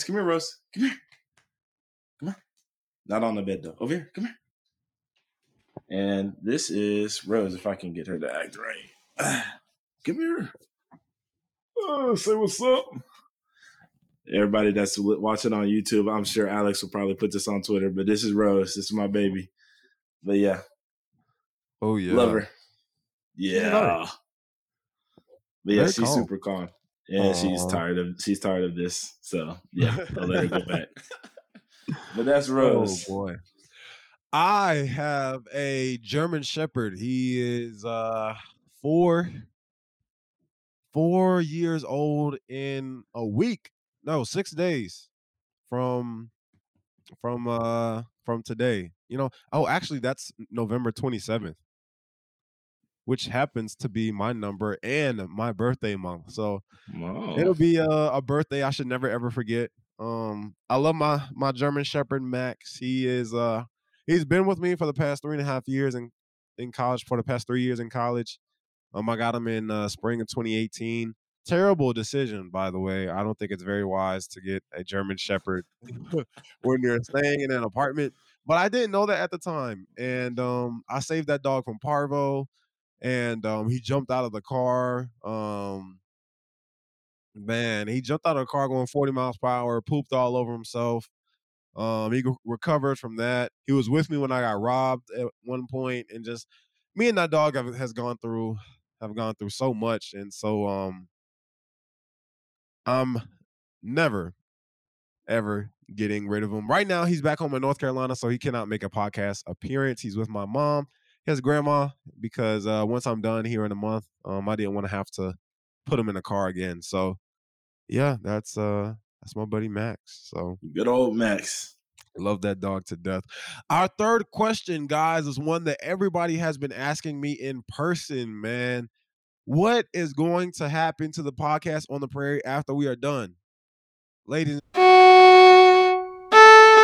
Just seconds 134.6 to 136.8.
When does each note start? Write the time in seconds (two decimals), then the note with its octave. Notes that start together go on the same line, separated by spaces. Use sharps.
134.77 F#4
136.33 A4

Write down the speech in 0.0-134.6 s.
Come here, Rose. Come here. Come on. Not on the bed though. Over here. Come here. And this is Rose. If I can get her to act right. Come here. Uh, say what's up. Everybody that's watching on YouTube, I'm sure Alex will probably put this on Twitter, but this is Rose. This is my baby. But yeah. Oh, yeah. Love her. Yeah. But yeah, Very she's calm. super calm. And Aww. she's tired of she's tired of this. So yeah, I'll let her go back. but that's Rose. Oh boy. I have a German Shepherd. He is uh four four years old in a week. No, six days from from uh from today. You know, oh actually that's November 27th. Which happens to be my number and my birthday month. So Wow. it'll be a, a birthday I should never ever forget. Um, I love my my German Shepherd Max. He is uh he's been with me for the past three and a half years in in college. For the past three years in college, um, I got him in uh, spring of 2018. Terrible decision, by the way. I don't think it's very wise to get a German Shepherd when you're staying in an apartment. But I didn't know that at the time, and um, I saved that dog from parvo, and um, he jumped out of the car. Um, man, he jumped out of the car going 40 miles per hour, pooped all over himself. Um, he recovered from that. He was with me when I got robbed at one point, and just me and that dog have, has gone through have gone through so much, and so um, I'm never ever getting rid of him. Right now, he's back home in North Carolina, so he cannot make a podcast appearance. He's with my mom, his grandma, because uh, once I'm done here in a month, um, I didn't want to have to put him in a car again. So, yeah, that's uh, that's my buddy Max. So Good old Max. Love that dog to death. Our third question, guys, is one that everybody has been asking me in person, man. What is going to happen to the podcast on the prairie after we are done? Ladies